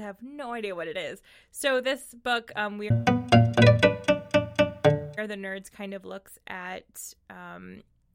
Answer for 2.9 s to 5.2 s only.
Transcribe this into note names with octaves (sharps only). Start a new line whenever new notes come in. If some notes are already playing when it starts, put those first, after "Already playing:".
Already playing: A#2
B3
A#2 F5
A#2 B4
D5
D4 B4
D4
D4
D4
D3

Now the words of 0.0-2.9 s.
have no idea what it is. So this book, um, We